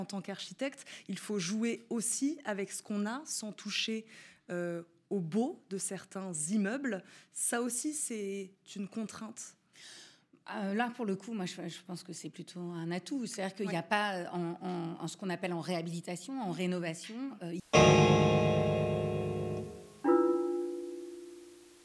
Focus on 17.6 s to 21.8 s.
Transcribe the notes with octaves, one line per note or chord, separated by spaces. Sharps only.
D2 G#2 D#3 F3 G#4
D4 E4 F4 B4 E6